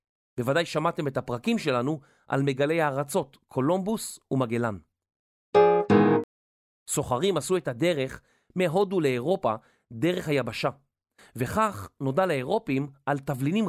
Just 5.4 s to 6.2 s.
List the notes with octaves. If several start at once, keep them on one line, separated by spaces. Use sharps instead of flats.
F3 G#4 D5
A#2 D#3 E3 G#3 B3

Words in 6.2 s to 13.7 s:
סוחרים עשו את הדרך מהודו לאירופה דרך היבשה, וכך נודע לאירופים על תבלינים